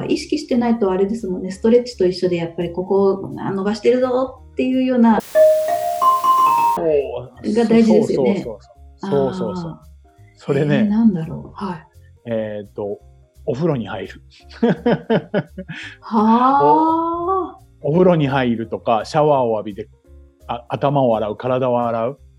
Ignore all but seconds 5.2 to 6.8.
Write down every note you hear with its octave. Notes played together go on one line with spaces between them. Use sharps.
D#5
F5
C6
C6
C6
A#5
A#5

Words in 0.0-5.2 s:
意識してないとあれですもんね。ストレッチと一緒でやっぱりここをあ伸ばしてるぞっていうような。